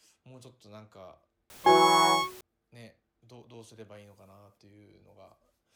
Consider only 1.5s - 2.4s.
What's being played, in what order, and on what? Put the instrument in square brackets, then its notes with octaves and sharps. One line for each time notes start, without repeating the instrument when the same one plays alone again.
[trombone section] E3 F#3 [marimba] F#4 [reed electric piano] G#5 [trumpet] C#6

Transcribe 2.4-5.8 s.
ねどどうすればいいのかなっていうのが